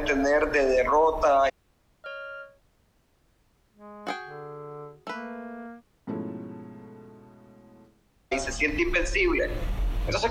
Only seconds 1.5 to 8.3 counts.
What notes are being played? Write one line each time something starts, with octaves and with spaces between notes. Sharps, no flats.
C#5 D#5 F6
G#3
F#4 G#4 G5
D3
A3 A#3 B4
G#2 B2 F3 A3 C#4 E4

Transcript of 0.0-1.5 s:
tener de derrota